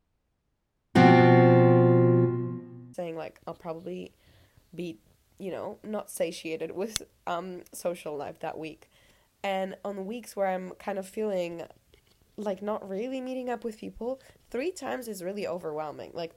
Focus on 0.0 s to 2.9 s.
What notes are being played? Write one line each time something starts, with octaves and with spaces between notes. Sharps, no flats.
B2 F3 C4 F#4